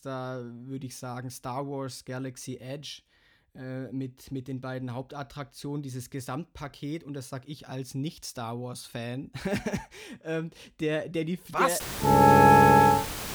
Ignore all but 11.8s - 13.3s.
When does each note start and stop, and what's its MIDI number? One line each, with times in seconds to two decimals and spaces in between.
12.03 13.01 37
12.03 13.01 43
12.03 13.01 61
12.03 13.01 69
12.03 13.01 80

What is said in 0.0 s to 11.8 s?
Da würde ich sagen Star Wars Galaxy Edge äh, mit, mit den beiden Hauptattraktionen, dieses Gesamtpaket, und das sage ich als Nicht-Star Wars-Fan, ähm, der, der die Was?